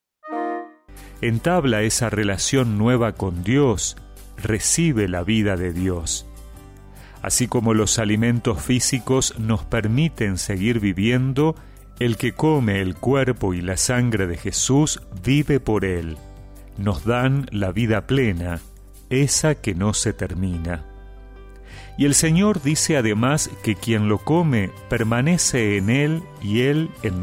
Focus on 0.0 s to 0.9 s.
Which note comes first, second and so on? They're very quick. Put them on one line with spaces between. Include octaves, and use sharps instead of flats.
D#5 D#4 A#3 F4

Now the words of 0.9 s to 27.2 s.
entabla esa relación nueva con Dios, recibe la vida de Dios. Así como los alimentos físicos nos permiten seguir viviendo, el que come el cuerpo y la sangre de Jesús vive por él. Nos dan la vida plena, esa que no se termina. Y el Señor dice además que quien lo come permanece en Él y Él en